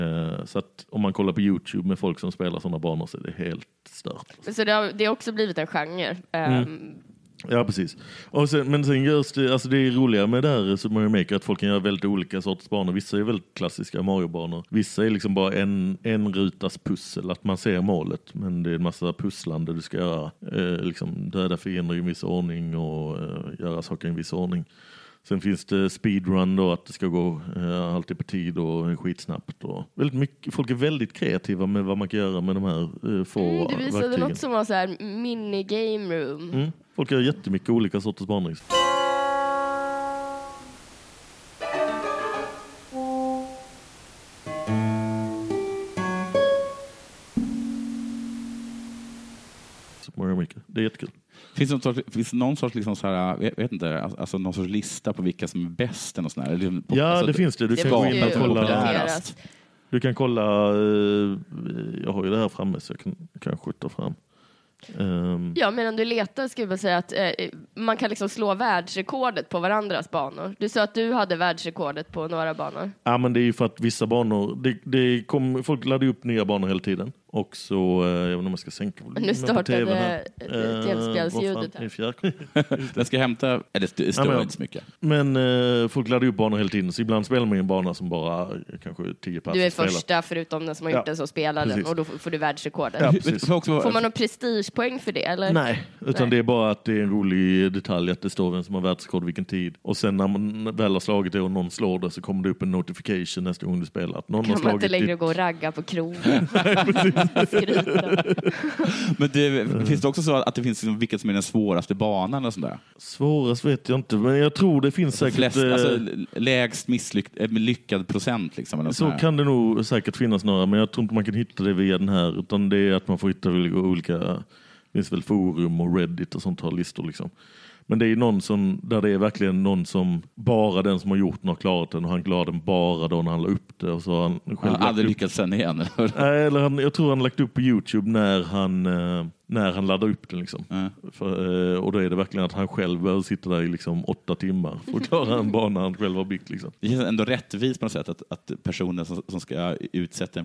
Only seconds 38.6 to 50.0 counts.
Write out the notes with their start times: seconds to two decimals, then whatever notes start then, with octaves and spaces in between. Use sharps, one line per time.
38.70 C#4 F4 C5 B5
41.61 B4 D5 E5 F5 G#5
41.73 D4 D#4 F#4 D#5 G#5 A5
41.88 A3
42.02 G#4 C#5 D5 G#5
42.19 A#2 G#4 A4
42.34 G#3 C#4 C#5 G#5
42.94 C4
44.46 D#3
44.67 A2
45.50 G4
45.97 F#3
46.35 C#5
47.37 A#3 C#4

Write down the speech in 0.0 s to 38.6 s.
Eh, så att om man kollar på Youtube med folk som spelar sådana banor så är det helt stört. Så det har, det har också blivit en genre. Mm. Ja, precis. Och sen, men sen görs det, alltså det är roligare med det här Super Mario Maker att folk kan göra väldigt olika sorters banor. Vissa är väldigt klassiska Mario-banor. Vissa är liksom bara en, en rutas pussel, att man ser målet. Men det är en massa pusslande du ska göra. Eh, liksom döda fiender i en viss ordning och eh, göra saker i en viss ordning. Sen finns det speedrun då, att det ska gå eh, alltid på tid och skitsnabbt. Och väldigt mycket, folk är väldigt kreativa med vad man kan göra med de här eh, få mm, du visade verktygen. något som var så här mini game room. Mm. Folk gör jättemycket olika sorters